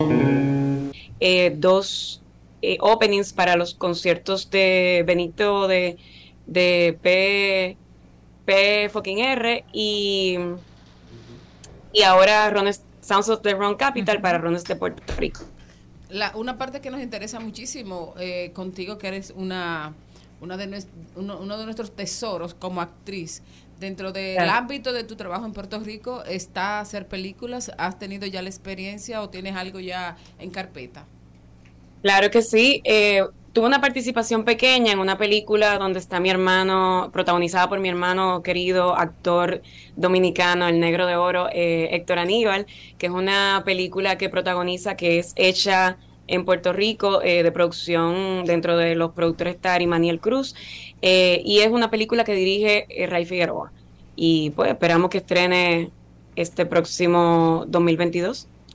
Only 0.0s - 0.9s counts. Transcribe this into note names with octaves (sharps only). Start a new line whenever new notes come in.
D#3
B2
C#3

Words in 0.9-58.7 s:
eh, dos eh, openings para los conciertos de Benito de, de P, P fucking R y, y ahora Rones, Sounds of the Ron Capital para Rones de Puerto Rico. La, una parte que nos interesa muchísimo eh, contigo, que eres una, una de uno, uno de nuestros tesoros como actriz. Dentro del Claro. ámbito de tu trabajo en Puerto Rico, ¿está hacer películas? ¿Has tenido ya la experiencia o tienes algo ya en carpeta? Claro que sí. Eh, tuve una participación pequeña en una película donde está mi hermano, protagonizada por mi hermano querido actor dominicano, el negro de oro, eh, Héctor Aníbal, que es una película que protagoniza, que es hecha en Puerto Rico, eh, de producción dentro de los productores está Arimaníel Cruz, eh, y es una película que dirige eh, Ray Figueroa. Y pues esperamos que estrene este próximo 2022.